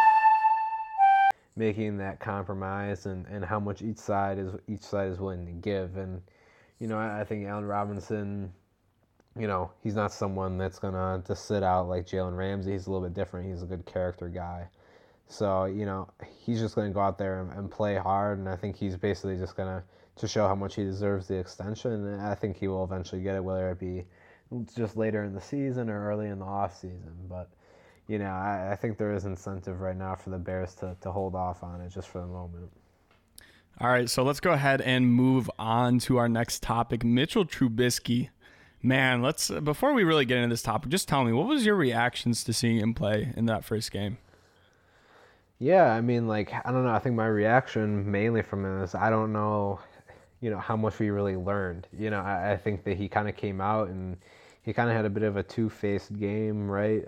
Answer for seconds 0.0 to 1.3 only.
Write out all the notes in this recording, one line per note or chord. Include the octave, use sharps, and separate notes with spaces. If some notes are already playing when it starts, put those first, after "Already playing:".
Already playing: A5
G5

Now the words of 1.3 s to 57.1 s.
making that compromise and, and how much each side is each side is willing to give. And you know, I, I think Allen Robinson, you know, he's not someone that's gonna to sit out like Jalen Ramsey. He's a little bit different. He's a good character guy. So you know he's just going to go out there and, and, play hard, and I think he's basically just going to to show how much he deserves the extension. And I think he will eventually get it, whether it be just later in the season or early in the off season. But you know I, I think there is incentive right now for the Bears to to hold off on it just for the moment. All right, so let's go ahead and move on to our next topic. Mitchell Trubisky Man, let's before we really get into this topic, just tell me what was your reactions to seeing him play in that first game? Yeah, I mean, like I don't know. I think my reaction mainly from it is I don't know, you know, how much we really learned. You know, I, I think that he kind of came out and he kind of had a bit of a two-faced game, right?